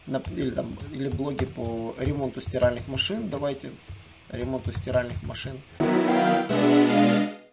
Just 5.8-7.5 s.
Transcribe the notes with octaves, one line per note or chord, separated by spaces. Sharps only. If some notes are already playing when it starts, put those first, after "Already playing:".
Already playing: D#3 F#3 B3 E4
F5 G5
B2 G#3 B3 D4 E5 F#5
D#5 F5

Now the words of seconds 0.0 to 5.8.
или, там, или блоги по ремонту стиральных машин. Давайте ремонту стиральных машин